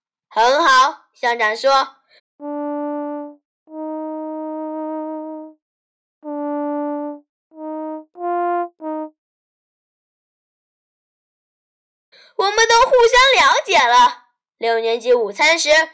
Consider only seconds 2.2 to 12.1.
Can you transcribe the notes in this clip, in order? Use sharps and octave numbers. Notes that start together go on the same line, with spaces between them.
D4
D#4
D4
D#4
F4
D#4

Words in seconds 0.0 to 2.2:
很好，校长说